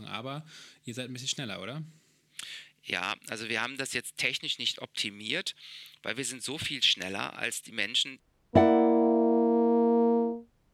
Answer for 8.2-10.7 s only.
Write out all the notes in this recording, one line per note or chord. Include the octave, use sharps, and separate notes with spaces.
A#3 E4 D5 F#5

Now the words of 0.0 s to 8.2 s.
Aber ihr seid ein bisschen schneller, oder? Ja, also wir haben das jetzt technisch nicht optimiert, weil wir sind so viel schneller als die Menschen,